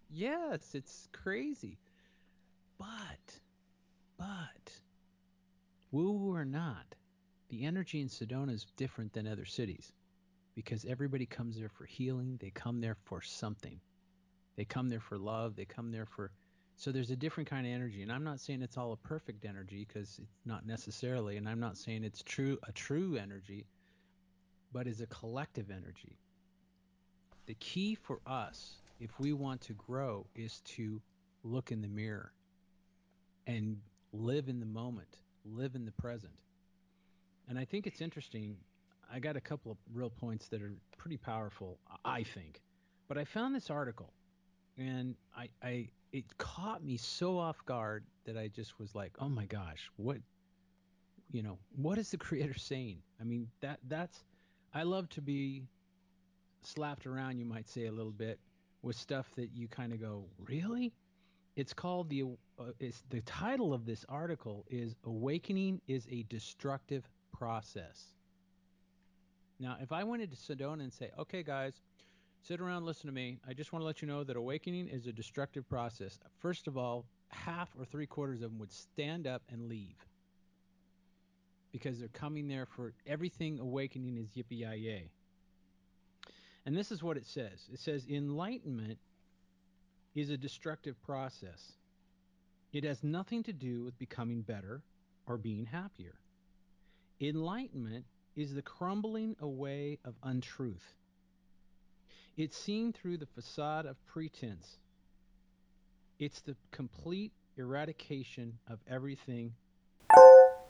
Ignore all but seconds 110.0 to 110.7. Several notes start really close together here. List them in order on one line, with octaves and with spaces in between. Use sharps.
A5 F#5 C5